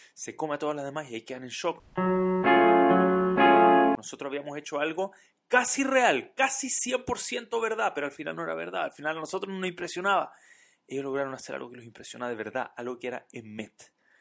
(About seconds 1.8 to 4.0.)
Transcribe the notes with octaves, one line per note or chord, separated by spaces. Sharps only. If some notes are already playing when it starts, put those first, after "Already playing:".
F#3
A3 C#4 F4 G#4
F#3
A3 C#4 F4 G#4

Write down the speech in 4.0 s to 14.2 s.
Nosotros habíamos hecho algo casi real, casi 100% verdad, pero al final no era verdad, al final a nosotros no nos impresionaba. Ellos lograron hacer algo que los impresionaba de verdad, algo que era emet,